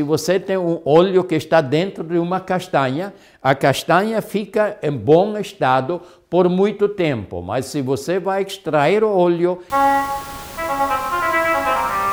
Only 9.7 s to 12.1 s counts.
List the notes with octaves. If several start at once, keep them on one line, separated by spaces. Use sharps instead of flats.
C#4
E4
C#4
C#4
C4
F4
E4
E4
E4
C#4
C4
A#3
G3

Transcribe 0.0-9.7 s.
você tem um óleo que está dentro de uma castanha, a castanha fica em bom estado por muito tempo, mas se você vai extrair o óleo,